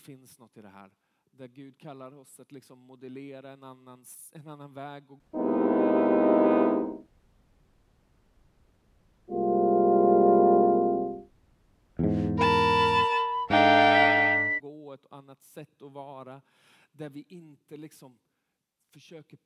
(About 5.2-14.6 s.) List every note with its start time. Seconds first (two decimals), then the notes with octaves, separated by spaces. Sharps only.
5.35 D#2 C3 G#3 B3 D#4 E4
9.31 C2 G3 G#3 A#3 C4 F4
11.99 E2 G#2
12.38 A#4 A5 B5
13.50 G#2 D4 D#4 A4 F5 G5
13.94 B6